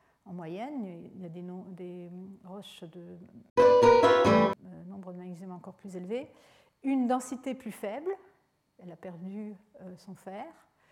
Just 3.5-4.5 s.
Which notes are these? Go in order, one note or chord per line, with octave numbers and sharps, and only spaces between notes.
B4 C5 D5
G4 A#4 B4
F4 G4 B4 C#5 E5
E3 G3 A3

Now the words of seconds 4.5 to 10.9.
nombre de magnésium encore plus élevé une densité plus faible, elle a perdu euh, son fer,